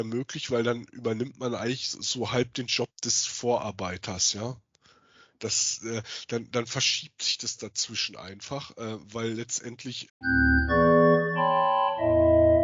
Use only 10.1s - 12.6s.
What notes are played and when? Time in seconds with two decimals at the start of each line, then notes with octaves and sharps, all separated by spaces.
10.23 D2 A2 C4 F#6 G6
10.69 E3 B3 G#4 D5 C#6 A6
11.37 C#5 G5 A5 B5 C6
11.99 E2 A2 E4 D#5 E5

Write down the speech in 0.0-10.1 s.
möglich, weil dann übernimmt man eigentlich so halb den Job des Vorarbeiters, ja. Das, äh, dann, dann verschiebt sich das dazwischen einfach, äh, weil letztendlich